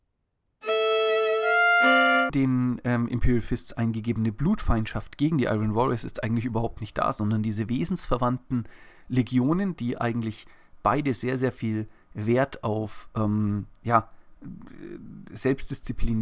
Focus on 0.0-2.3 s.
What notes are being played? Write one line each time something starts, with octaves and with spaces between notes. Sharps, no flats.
A4 E5
F5
C4 D5